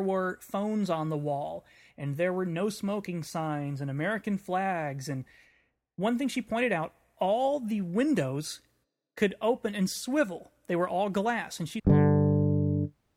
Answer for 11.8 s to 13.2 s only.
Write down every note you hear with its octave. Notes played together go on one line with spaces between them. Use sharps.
G2 D3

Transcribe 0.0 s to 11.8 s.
were phones on the wall and there were no smoking signs and American flags and one thing she pointed out all the windows could open and swivel. They were all glass and she